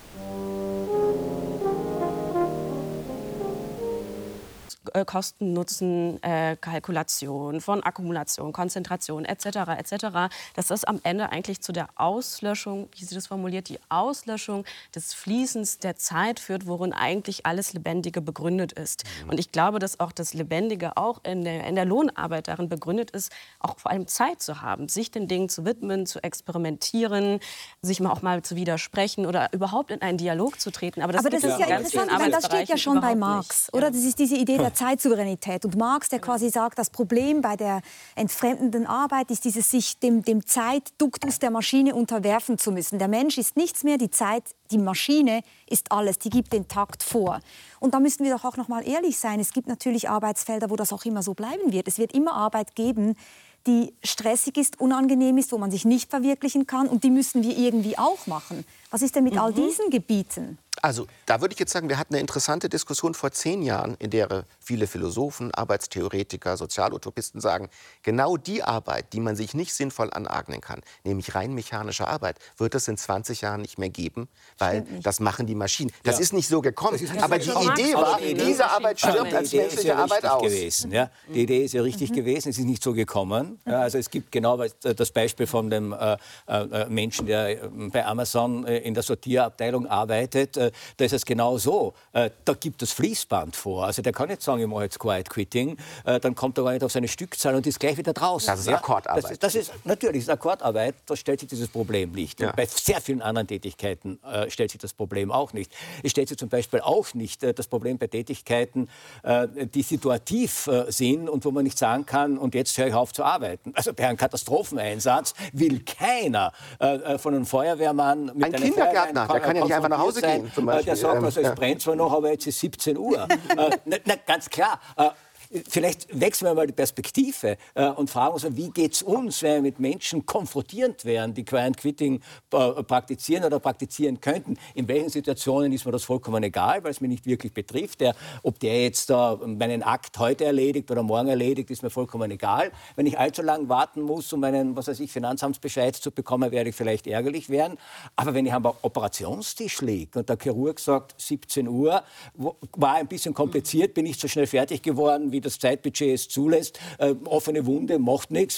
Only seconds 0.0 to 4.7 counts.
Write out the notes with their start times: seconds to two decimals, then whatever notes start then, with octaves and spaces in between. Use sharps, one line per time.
0.14 G2 G3
0.87 F2 C#3 G3 G#4
1.59 F2 D#3 G#3 G4
1.95 F4
2.31 D#2 D#3 G3 F4
2.67 C#4
3.03 D#2 C#3 F3 G#3 C4
3.40 G4
3.76 G#2 G3 A#4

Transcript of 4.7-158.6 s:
äh, Kosten-Nutzen-Kalkulation, von Akkumulation, Konzentration etc. etc., dass das am Ende eigentlich zu der Auslöschung, wie sie das formuliert, die Auslöschung des Fließens der Zeit führt, worin eigentlich alles Lebendige begründet ist. Mhm. Und ich glaube, dass auch das Lebendige auch in der, in der Lohnarbeit darin begründet ist, auch vor allem Zeit zu haben, sich den Dingen zu widmen, zu experimentieren, sich mal auch mal zu widersprechen oder überhaupt in einen Dialog zu treten. Aber das, Aber das ist ja interessant, weil das steht ja schon bei Marx, nicht. oder? Das ist diese Idee der Zeitsouveränität. Und Marx, der quasi sagt, das Problem bei der entfremdenden Arbeit ist dieses sich dem, dem Zeitduktus der Maschine unterwerfen zu müssen. Der Mensch ist nichts mehr, die Zeit, die Maschine ist alles, die gibt den Takt vor. Und da müssen wir doch auch noch mal ehrlich sein. Es gibt natürlich Arbeitsfelder, wo das auch immer so bleiben wird. Es wird immer Arbeit geben, die stressig ist, unangenehm ist, wo man sich nicht verwirklichen kann. Und die müssen wir irgendwie auch machen. Was ist denn mit mhm. all diesen Gebieten? Also da würde ich jetzt sagen, wir hatten eine interessante Diskussion vor zehn Jahren, in der viele Philosophen, Arbeitstheoretiker, Sozialutopisten sagen, genau die Arbeit, die man sich nicht sinnvoll aneignen kann, nämlich rein mechanische Arbeit, wird es in 20 Jahren nicht mehr geben, weil das machen die Maschinen. Das ja. ist nicht so gekommen, aber die Idee war, die diese Arbeit stirbt als menschliche ja Arbeit aus. Gewesen, ja? Die Idee ist ja richtig mhm. gewesen, es ist nicht so gekommen. Ja, also es gibt genau das Beispiel von dem äh, äh, Menschen, der äh, bei Amazon äh, in der Sortierabteilung arbeitet, äh, da ist es genau so. Äh, da gibt das Fließband vor. Also der kann nicht sagen, ich mache jetzt Quiet Quitting, äh, dann kommt er gar nicht auf seine Stückzahl und ist gleich wieder draußen. Das ist Akkordarbeit. Das, das ist natürlich das ist Akkordarbeit, da stellt sich dieses Problem nicht. Ja. bei sehr vielen anderen Tätigkeiten äh, stellt sich das Problem auch nicht. Es stellt sich zum Beispiel auch nicht äh, das Problem bei Tätigkeiten, äh, die situativ sind und wo man nicht sagen kann, und jetzt höre ich auf zu arbeiten. Also bei einem Katastropheneinsatz will keiner von einem Feuerwehrmann mit Ein Kindergärtner, der kann ja nicht einfach nach Hause gehen. Zum Beispiel. Der sagt, also es brennt zwar noch, aber jetzt ist 17 Uhr. äh, na, na, ganz klar. Vielleicht wechseln wir mal die Perspektive äh, und fragen uns, wie geht es uns, wenn wir mit Menschen konfrontierend wären, die Quiet Quitting äh, praktizieren oder praktizieren könnten. In welchen Situationen ist mir das vollkommen egal, weil es mich nicht wirklich betrifft. Der, ob der jetzt äh, meinen Akt heute erledigt oder morgen erledigt, ist mir vollkommen egal. Wenn ich allzu lange warten muss, um meinen was weiß ich, Finanzamtsbescheid zu bekommen, werde ich vielleicht ärgerlich werden. Aber wenn ich am Operationstisch liege und der Chirurg sagt 17 Uhr, war ein bisschen kompliziert, bin ich so schnell fertig geworden, wie das Zeitbudget es zulässt. Äh, offene Wunde macht nichts.